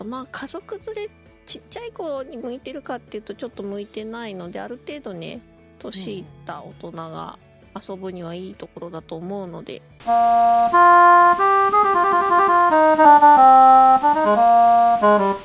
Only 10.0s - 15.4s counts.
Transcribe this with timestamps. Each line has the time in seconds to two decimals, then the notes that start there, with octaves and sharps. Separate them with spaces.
10.07 A#3
10.73 F4
11.39 G4
11.73 G#4
11.84 G4
11.94 F4
12.03 G4
12.12 F4
12.20 G4
12.30 F4
12.38 G4
12.48 F4
12.71 D#4
12.98 D#4
13.04 D4
13.21 D4
13.36 C4
14.03 D4
14.15 D#4
14.24 G#3
14.36 A#3
15.02 G#3
15.18 G3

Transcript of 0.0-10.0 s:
まあ、家族連れ、ちっちゃい子に向いてるかっていうとちょっと向いてないので、ある程度ね、年いった大人が遊ぶにはいいところだと思うので、